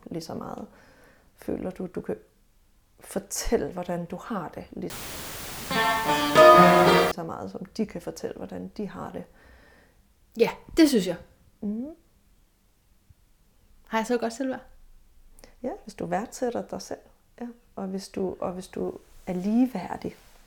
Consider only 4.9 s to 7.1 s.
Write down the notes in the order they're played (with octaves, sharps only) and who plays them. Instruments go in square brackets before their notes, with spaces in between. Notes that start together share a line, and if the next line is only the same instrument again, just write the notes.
[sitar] A3 C4
D3 D4
[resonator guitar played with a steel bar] B3 D#5 [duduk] F4 [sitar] A#4
[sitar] A2 F3
F2 G4 A#4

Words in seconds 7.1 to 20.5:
så meget, som de kan fortælle, hvordan de har det? Ja, det synes jeg. Mm. Har jeg så godt selvværd? Ja, hvis du værdsætter dig selv, ja. og, hvis du, og hvis du er ligeværdig,